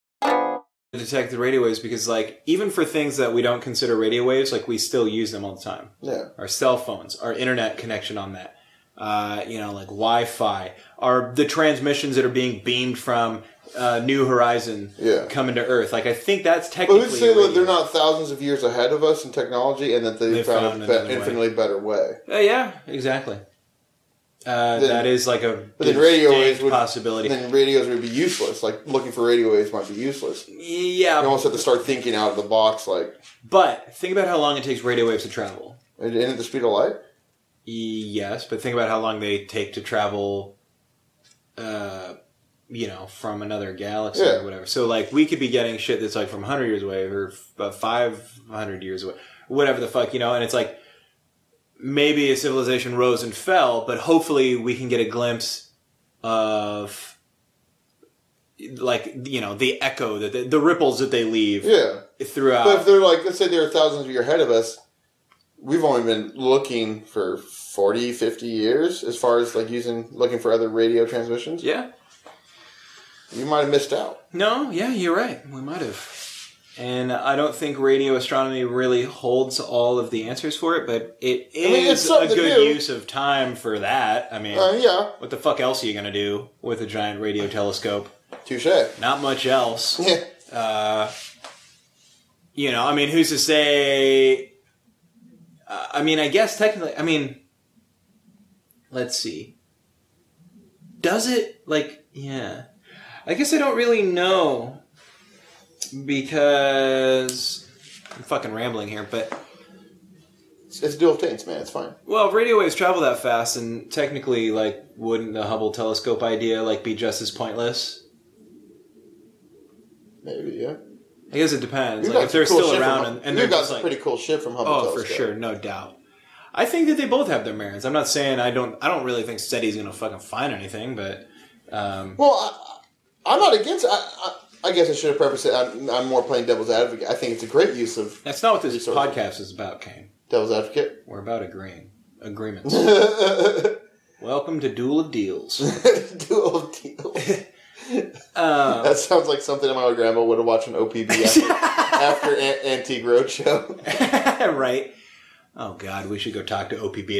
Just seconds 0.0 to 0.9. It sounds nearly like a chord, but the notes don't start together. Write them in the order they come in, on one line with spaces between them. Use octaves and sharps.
G#4 D4 F3 B3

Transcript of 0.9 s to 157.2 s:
detect the radio waves because, like, even for things that we don't consider radio waves, like, we still use them all the time. Yeah, Our cell phones, our internet connection on that, uh, you know, like Wi-Fi, are the transmissions that are being beamed from uh, New Horizon Yeah. coming to Earth. Like, I think that's but technically. who's to say that they're not thousands of years ahead of us in technology and that they, They found, found a be- another way. infinitely better way? Uh, yeah, exactly. Uh, Then- that is like a then radio waves would possibility. Then radios would be useless. Like looking for radio waves might be useless. Yeah, you almost have to start thinking out of the box. Like, but think about how long it takes radio waves to travel. isn't it the speed of light? Yes, but think about how long they take to travel, uh, you know, from another galaxy Yeah. or whatever. So, like, we could be getting shit that's like from 100 years away or f- about 500 years away, whatever the fuck, you know, and it's like maybe a civilization rose and fell, but hopefully we can get a glimpse of. Like you know the echo that the, the ripples that they leave Yeah. throughout. But if they're like, let's say they're thousands of years ahead of us, we've only been looking for 40, 50 years as far as like using, looking for other radio transmissions. yeah, You might have missed out. No, yeah, you're right. We might have. And I don't think radio astronomy really holds all of the answers for it, but it is mean, a good use of time for that. I mean, Uh, yeah. what the fuck else are you going to do with a giant radio telescope? Touche. Not much else. Yeah. Uh, you know, I mean, who's to say? Uh, I mean, I guess technically, I mean, let's see. Does it like? Yeah, I guess I don't really know because I'm fucking rambling here, but It's, it's dual taints, man. It's fine. well, if radio waves travel that fast, and technically, like, wouldn't the Hubble telescope idea like be just as pointless? Maybe, yeah. I guess it depends. You Like got if they're some cool still shit around from, and, and you they're got just some like, pretty cool shit from Hubble oh, for telescope. sure, no doubt. I think that they both have their merits. I'm not saying I don't. I don't really think SETI's going to fucking find anything, but um, Well, I, I'm not against. I, I, I guess I should have prefaced it. I'm, I'm more playing devil's advocate. I think it's a great use of that's not what this Resources. podcast is about, Kane. devil's advocate. We're about agreeing. agreements. Welcome to Duel of Deals. Duel of Deals. Uh, That sounds like something my grandma would have watched on OPB after, after An- Antique Roadshow. right. Oh God, we should go talk to OPB